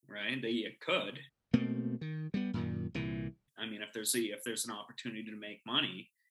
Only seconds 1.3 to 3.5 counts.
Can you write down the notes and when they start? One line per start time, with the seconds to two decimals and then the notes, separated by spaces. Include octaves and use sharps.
1.53 B2 A3 A#3 C4
2.01 D#3
2.34 G3 B3
2.54 F#2 A#2 D#3
2.94 C2 A#2 E3